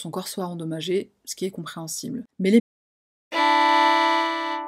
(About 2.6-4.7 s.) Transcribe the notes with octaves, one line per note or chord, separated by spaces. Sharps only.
D4 E4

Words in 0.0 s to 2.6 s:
son corps soit endommagé, ce qui est compréhensible. Mais les